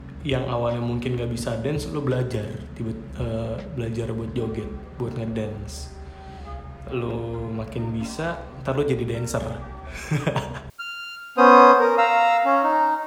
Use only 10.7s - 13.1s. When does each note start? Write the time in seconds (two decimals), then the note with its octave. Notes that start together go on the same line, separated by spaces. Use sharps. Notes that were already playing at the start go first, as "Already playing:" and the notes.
10.79 F6
11.37 B3 C#4 C5 D#6
11.79 A#4
11.98 F5 A#5 E6
12.45 C#4
12.63 D#4